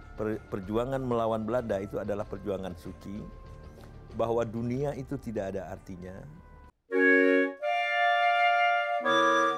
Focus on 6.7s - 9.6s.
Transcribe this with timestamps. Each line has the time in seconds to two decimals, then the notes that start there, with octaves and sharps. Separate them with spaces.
6.92 C#4 F#4 A#4 C#5
7.62 D5 F5
9.03 D3 B3 E4 A#4 C#5 D6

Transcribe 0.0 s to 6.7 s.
perjuangan melawan Belanda itu adalah perjuangan suci, bahwa dunia itu tidak ada artinya,